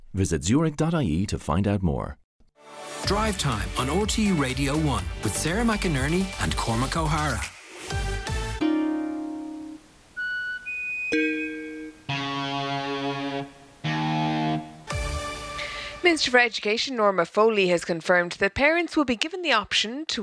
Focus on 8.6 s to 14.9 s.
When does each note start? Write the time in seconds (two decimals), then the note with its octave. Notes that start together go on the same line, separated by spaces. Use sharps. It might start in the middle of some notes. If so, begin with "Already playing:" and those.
8.61 C#4 D#4 F4 D5
10.17 F#6
10.66 D#7
11.12 D#4 A#4
12.09 C#3
13.84 D#2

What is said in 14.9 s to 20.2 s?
Minister for Education Norma Foley has confirmed that parents will be given the option to